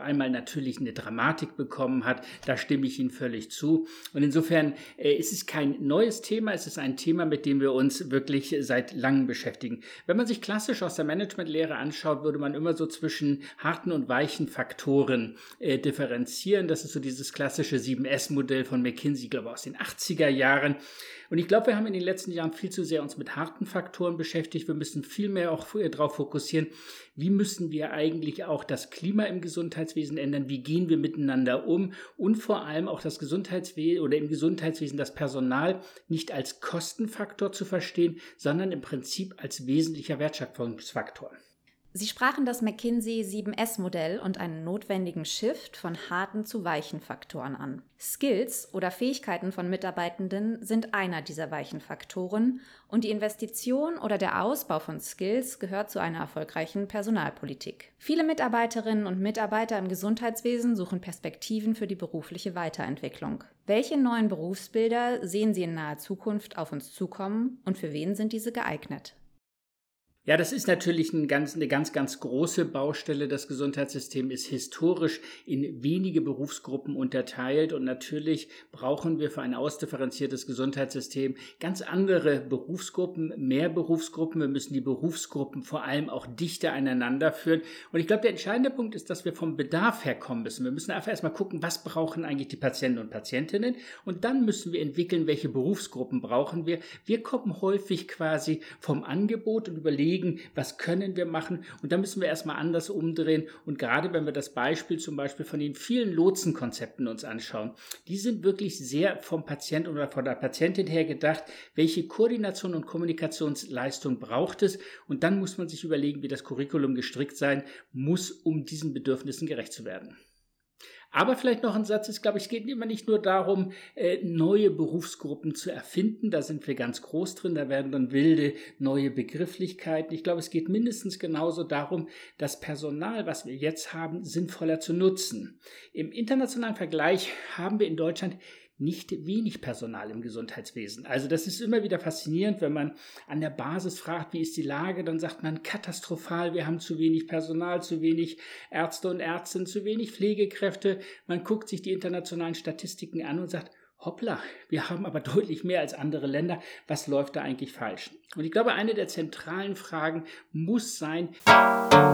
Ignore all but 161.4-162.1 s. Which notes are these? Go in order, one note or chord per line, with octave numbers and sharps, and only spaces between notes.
G3 A#3 E4 A#4 C#5
D3 F#3 A#3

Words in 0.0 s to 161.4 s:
einmal natürlich eine Dramatik bekommen hat. Da stimme ich Ihnen völlig zu. Und insofern äh, ist es kein neues Thema, es ist ein Thema, mit dem wir uns wirklich seit langem beschäftigen. Wenn man sich klassisch aus der Managementlehre anschaut, würde man immer so zwischen harten und weichen Faktoren äh, differenzieren. Das ist so dieses klassische 7S-Modell von McKinsey, glaube ich, aus den 80er Jahren. Und ich glaube, wir haben in den letzten Jahren viel zu sehr uns mit harten Faktoren beschäftigt. Wir müssen viel mehr auch darauf fokussieren, wie müssen wir eigentlich auch das Klima im Gesundheitswesen ändern, wie gehen wir miteinander um? Und vor allem auch das Gesundheitswesen oder im Gesundheitswesen das Personal nicht als Kostenfaktor zu verstehen, sondern im Prinzip als wesentlicher Wertschöpfungsfaktor. Sie sprachen das McKinsey 7S-Modell und einen notwendigen Shift von harten zu weichen Faktoren an. Skills oder Fähigkeiten von Mitarbeitenden sind einer dieser weichen Faktoren und die Investition oder der Ausbau von Skills gehört zu einer erfolgreichen Personalpolitik. Viele Mitarbeiterinnen und Mitarbeiter im Gesundheitswesen suchen Perspektiven für die berufliche Weiterentwicklung. Welche neuen Berufsbilder sehen Sie in naher Zukunft auf uns zukommen und für wen sind diese geeignet? Ja, das ist natürlich ein ganz, eine ganz, ganz große Baustelle. Das Gesundheitssystem ist historisch in wenige Berufsgruppen unterteilt und natürlich brauchen wir für ein ausdifferenziertes Gesundheitssystem ganz andere Berufsgruppen, mehr Berufsgruppen. Wir müssen die Berufsgruppen vor allem auch dichter aneinander führen. Und ich glaube, der entscheidende Punkt ist, dass wir vom Bedarf herkommen müssen. Wir müssen einfach erstmal gucken, was brauchen eigentlich die Patienten und Patientinnen und dann müssen wir entwickeln, welche Berufsgruppen brauchen wir. Wir kommen häufig quasi vom Angebot und überlegen, überlegen, was können wir machen. Und da müssen wir erstmal anders umdrehen. Und gerade wenn wir das Beispiel zum Beispiel von den vielen Lotsenkonzepten uns anschauen, die sind wirklich sehr vom Patienten oder von der Patientin her gedacht, welche Koordination und Kommunikationsleistung braucht es? Und dann muss man sich überlegen, wie das Curriculum gestrickt sein muss, um diesen Bedürfnissen gerecht zu werden. Aber vielleicht noch ein Satz ist, glaube ich, es geht immer nicht nur darum, äh, neue Berufsgruppen zu erfinden. Da sind wir ganz groß drin. Da werden dann wilde neue Begrifflichkeiten. Ich glaube, es geht mindestens genauso darum, das Personal, was wir jetzt haben, sinnvoller zu nutzen. Im internationalen Vergleich haben wir in Deutschland nicht wenig Personal im Gesundheitswesen. Also das ist immer wieder faszinierend, wenn man an der Basis fragt, wie ist die Lage, dann sagt man katastrophal, wir haben zu wenig Personal, zu wenig Ärzte und Ärztinnen, zu wenig Pflegekräfte. Man guckt sich die internationalen Statistiken an und sagt, hoppla, wir haben aber deutlich mehr als andere Länder. Was läuft da eigentlich falsch? Und ich glaube, eine der zentralen Fragen muss sein,